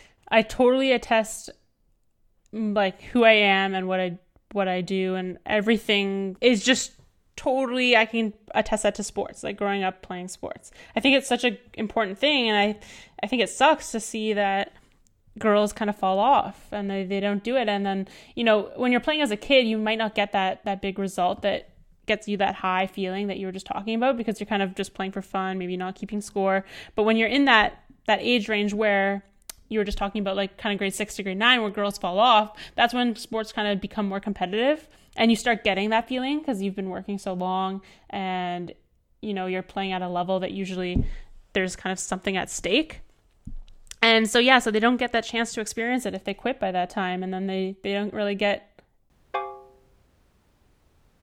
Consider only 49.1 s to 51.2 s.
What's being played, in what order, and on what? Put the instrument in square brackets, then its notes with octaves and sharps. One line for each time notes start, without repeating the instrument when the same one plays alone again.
[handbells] G4 C5 F5 G#5 C#6 D6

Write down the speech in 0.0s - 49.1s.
I totally attest mm, like who I am and what I what I do and everything is just totally I can attest that to sports, like growing up playing sports. I think it's such an important thing and I I think it sucks to see that girls kind of fall off and they, they don't do it and then you know when you're playing as a kid you might not get that that big result that gets you that high feeling that you were just talking about because you're kind of just playing for fun, maybe not keeping score. But when you're in that that age range where you were just talking about like kind of grade 6 to grade 9 where girls fall off, that's when sports kind of become more competitive and you start getting that feeling because you've been working so long and you know you're playing at a level that usually there's kind of something at stake and so yeah so they don't get that chance to experience it if they quit by that time and then they they don't really get